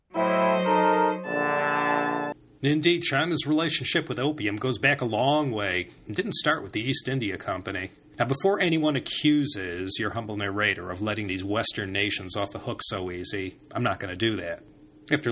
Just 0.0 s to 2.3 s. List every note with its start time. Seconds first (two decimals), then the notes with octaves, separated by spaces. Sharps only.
0.15 A2 F#3 E4 C5 D#5
0.66 D#4 A4 A#4
1.26 A#1 D3 A5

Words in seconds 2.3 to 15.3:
Indeed, China's relationship with opium goes back a long way and didn't start with the East India Company. Now, before anyone accuses your humble narrator of letting these Western nations off the hook so easy, I'm not going to do that. After